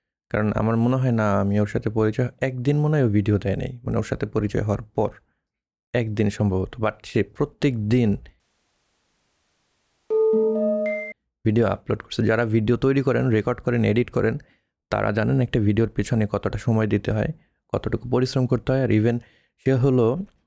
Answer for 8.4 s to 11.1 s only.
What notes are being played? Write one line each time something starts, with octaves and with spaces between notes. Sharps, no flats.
A4
A3
D#5
C7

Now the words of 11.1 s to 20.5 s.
ভিডিও আপলোড করছে। যারা ভিডিও তৈরি করেন রেকর্ড করেন এডিট করেন তারা জানেন একটা ভিডিওর পিছনে কতটা সময় দিতে হয় কতটুকু পরিশ্রম করতে হয়। আর ইভেন সে হলো